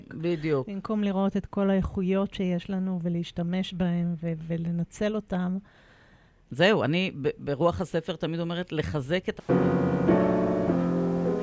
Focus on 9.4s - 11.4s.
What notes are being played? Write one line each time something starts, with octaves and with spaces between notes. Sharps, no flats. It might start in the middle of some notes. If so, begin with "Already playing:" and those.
F#1 F2 C#3 F#3 B3
B1 A#2 F#3 A3 D4
F1 F2 C3
G#3 B3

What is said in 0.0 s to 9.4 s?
בדיוק. במקום לראות את כל האיכויות שיש לנו ולהשתמש בהן ו- ולנצל אותן, זהו, אני ברוח הספר תמיד אומרת לחזק את